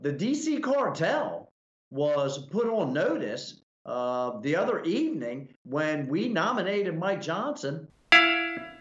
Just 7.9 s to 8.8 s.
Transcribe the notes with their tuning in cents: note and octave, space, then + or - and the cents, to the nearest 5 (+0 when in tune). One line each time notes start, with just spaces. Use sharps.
E4 +20 F5 +20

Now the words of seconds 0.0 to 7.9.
the D.C. cartel was put on notice uh, the other evening when we nominated Mike Johnson.